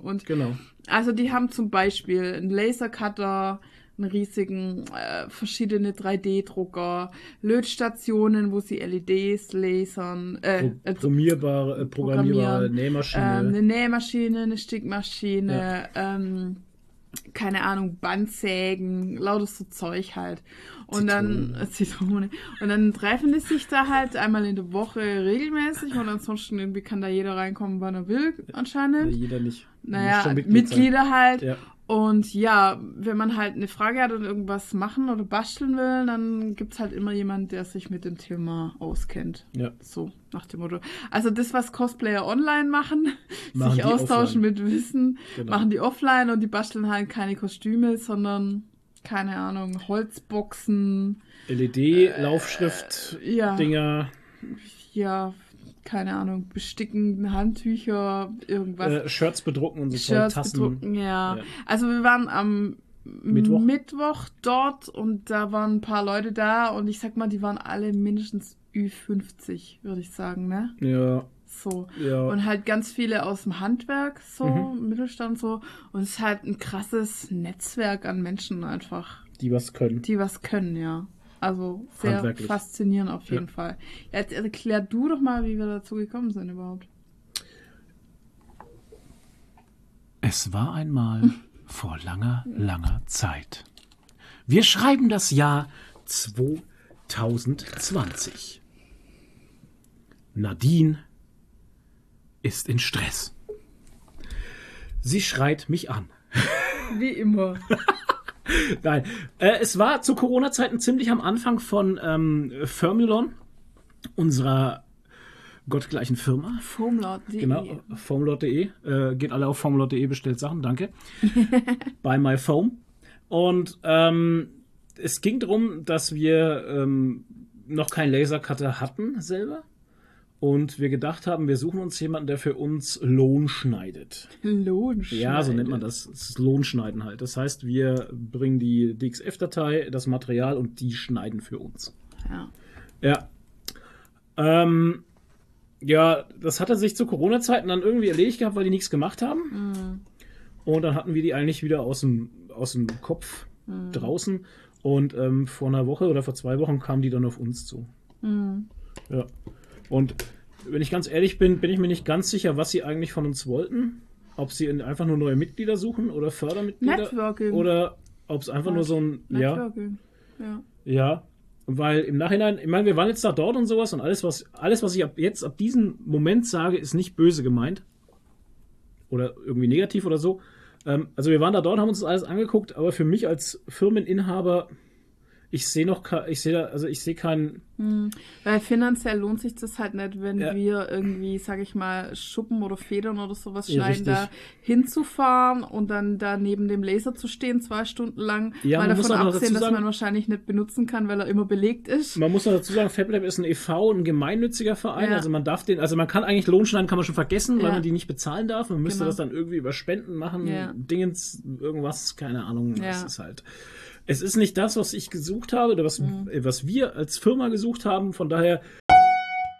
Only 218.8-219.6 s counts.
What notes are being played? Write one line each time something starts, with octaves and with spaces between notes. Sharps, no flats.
F#5